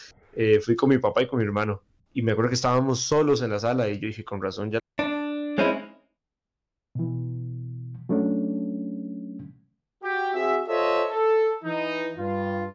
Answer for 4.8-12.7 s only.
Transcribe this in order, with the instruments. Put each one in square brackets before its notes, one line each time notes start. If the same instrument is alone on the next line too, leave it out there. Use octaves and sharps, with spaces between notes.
[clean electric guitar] D4
G#3 C4 C#4 D#4 E4
[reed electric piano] B2 E3
F#3 A3 C#4 D4
[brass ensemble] F#4 G4
C4 F#4 G#4 E5
F4 A4 C5 C#5 D#5 E5
A4
E3 D#4
G2 F4